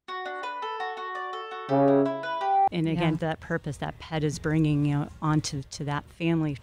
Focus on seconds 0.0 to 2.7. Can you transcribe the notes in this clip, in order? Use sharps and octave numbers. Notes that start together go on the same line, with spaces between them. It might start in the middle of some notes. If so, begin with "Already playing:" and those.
F#4
D4
B4
A4
F#4
F#4
D5
A4
F#4
C#3 G4
E4
E4
B4
G4